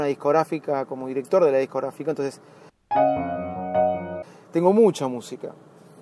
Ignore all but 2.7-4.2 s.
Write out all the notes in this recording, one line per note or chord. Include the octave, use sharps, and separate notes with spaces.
G#5
C#3 D#5 F#5
F2
F#2
F#2
F#2 D#5 F#5
F3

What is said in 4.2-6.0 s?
tengo mucha música